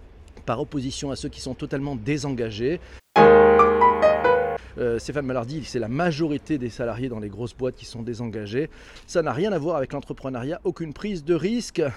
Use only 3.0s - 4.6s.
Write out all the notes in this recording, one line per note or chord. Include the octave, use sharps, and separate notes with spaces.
D#2 D#3 G#3 G#5
D6
B5
D#5
B4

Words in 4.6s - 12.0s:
Euh, Stéphane Mallard c'est la majorité des salariés dans les grosses boîtes qui sont désengagés. Ça n'a rien à voir avec l'entrepreneuriat, aucune prise de risque.